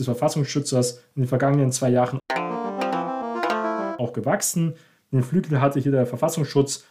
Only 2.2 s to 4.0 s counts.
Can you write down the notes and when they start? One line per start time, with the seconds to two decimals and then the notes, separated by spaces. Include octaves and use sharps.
2.30 C3
2.35 D3 F3
2.50 A#3
2.63 G3
2.77 F3 C4
2.93 E3 F3
3.06 C4
3.21 A#3
3.35 F4
3.43 E3
3.50 F3 A3
3.63 E4
3.77 G3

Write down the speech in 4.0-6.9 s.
auch gewachsen. Den Flügel hatte hier der Verfassungsschutz